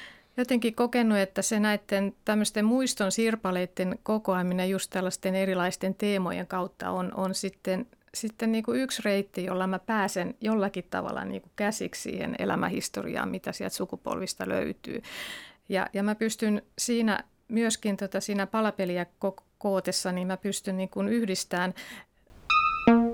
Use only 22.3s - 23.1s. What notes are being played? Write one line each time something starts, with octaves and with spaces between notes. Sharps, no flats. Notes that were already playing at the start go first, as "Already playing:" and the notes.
D#6 E6
A#3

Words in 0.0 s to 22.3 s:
jotenkin kokenut, että se näiden tämmöisten muiston sirpaleiden kokoaminen just tällaisten erilaisten teemojen kautta on, on sitten, sitten niin kuin yksi reitti, jolla mä pääsen jollakin tavalla niin kuin käsiksi siihen elämähistoriaan, mitä sieltä sukupolvista löytyy. Ja, ja mä pystyn siinä myöskin tota siinä palapeliä kootessa, niin mä pystyn niin kuin yhdistämään